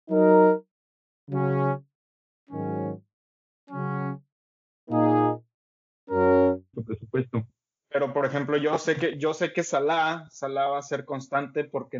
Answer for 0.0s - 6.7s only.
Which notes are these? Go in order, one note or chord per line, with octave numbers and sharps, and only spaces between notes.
F#3 D#4 A#4
C#3 F#3 C#4
G#2 D#3 F#3 C#4
C#3 F#3 C#4
A#2 A#3 D#4 G#4
F#2 F#3 C#4 A#4